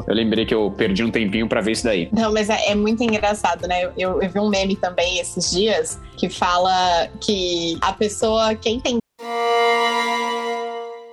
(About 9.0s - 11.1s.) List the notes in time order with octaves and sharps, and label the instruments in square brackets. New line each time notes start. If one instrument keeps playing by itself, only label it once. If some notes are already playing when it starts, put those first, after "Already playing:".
[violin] A#3 B5